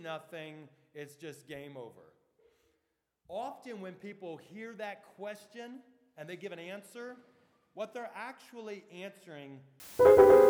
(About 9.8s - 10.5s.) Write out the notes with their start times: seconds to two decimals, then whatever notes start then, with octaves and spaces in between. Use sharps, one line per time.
9.99 B4
10.05 G#4 C5
10.17 G4 B4
10.29 G#4 C5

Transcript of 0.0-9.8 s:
nothing, it's just game over. Often, when people hear that question and they give an answer, what they're actually answering